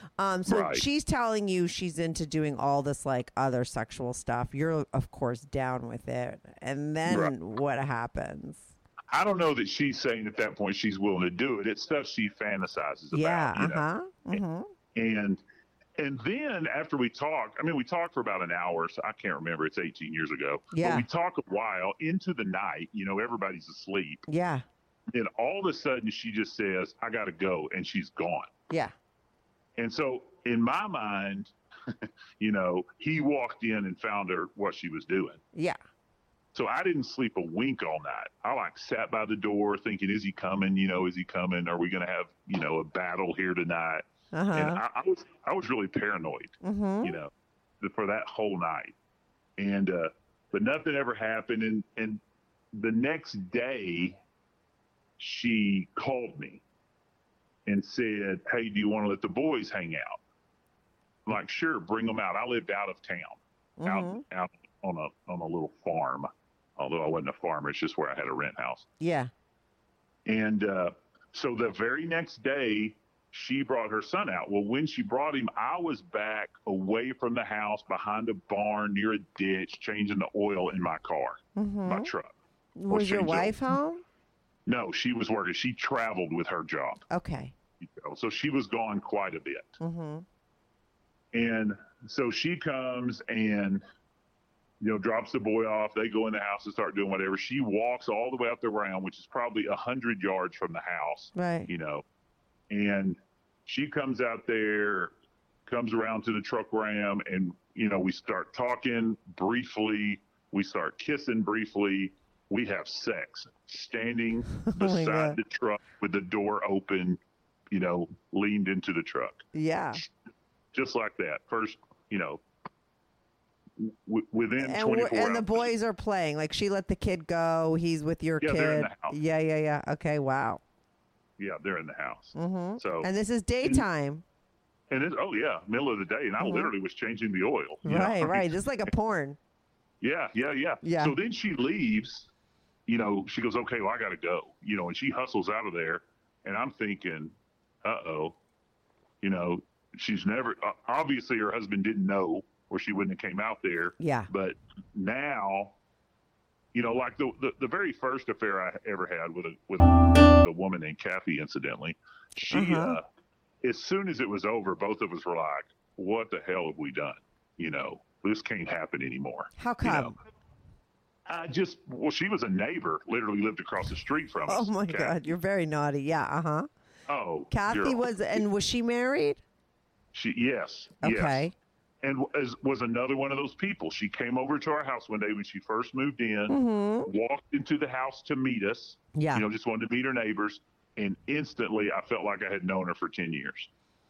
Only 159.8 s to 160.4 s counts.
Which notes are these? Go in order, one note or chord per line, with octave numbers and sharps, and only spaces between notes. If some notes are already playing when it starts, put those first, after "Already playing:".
Already playing: E2 C4 D4 E4
D4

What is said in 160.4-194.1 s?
a woman named Kathy, incidentally, she. Uh-huh. uh as soon as it was over, both of us were like, "What the hell have we done?" You know, this can't happen anymore. How You come? know? I just well, she was a neighbor, literally lived across the street from us. Oh my Kathy. God, you're very naughty. Yeah, uh huh. Oh, Kathy was, and was she married? she? Yes, Okay. yes. And as was another one of those people. She came over to our house one day when she first moved in, walked into the house to meet us. Mm-hmm. Yeah. you know, just wanted to meet her neighbors, and instantly I felt like I had known her for ten years.